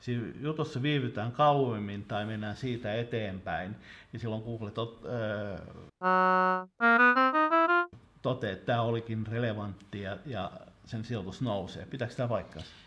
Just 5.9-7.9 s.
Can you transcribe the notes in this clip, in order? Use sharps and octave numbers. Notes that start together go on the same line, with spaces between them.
F#3
A#3
B3
C4
D#4
E4
F4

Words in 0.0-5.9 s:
jutussa viivytään kauemmin tai mennään siitä eteenpäin, niin silloin Google tot, äh,